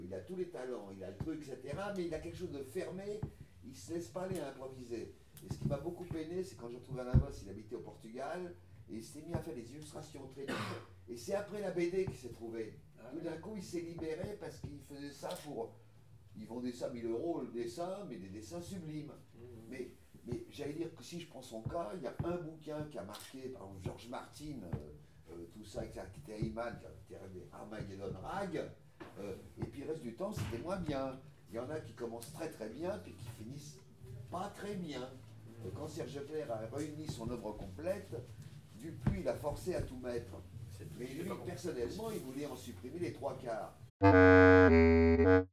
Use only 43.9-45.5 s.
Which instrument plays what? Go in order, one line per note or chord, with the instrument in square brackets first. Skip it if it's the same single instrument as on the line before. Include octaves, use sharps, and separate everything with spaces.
[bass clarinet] G2
F#2
E2
E2
F#2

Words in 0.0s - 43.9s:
Il a tous les talents, il a le truc, etc. Mais il a quelque chose de fermé, il ne se laisse pas aller à improviser. Et ce qui m'a beaucoup peiné, c'est quand j'ai retrouvé Alain Voss, il habitait au Portugal, et il s'est mis à faire des illustrations très dures. Et c'est après la BD qu'il s'est trouvé. Ah, Tout d'un coup, il s'est libéré parce qu'il faisait ça pour. Ils vendaient ça 1000 euros le dessin, mais des dessins sublimes. Mmh. Mais, mais j'allais dire que si je prends son cas, il y a un bouquin qui a marqué, par exemple Georges Martin, euh, euh, tout ça, qui était Ayman, qui était Armageddon Rag, euh, et puis le reste du temps, c'était moins bien. Il y en a qui commencent très très bien, puis qui finissent pas très bien. Quand Serge Leclerc a réuni son œuvre complète, Dupuis l'a forcé à tout mettre. Mais lui, personnellement, il voulait en supprimer les trois quarts.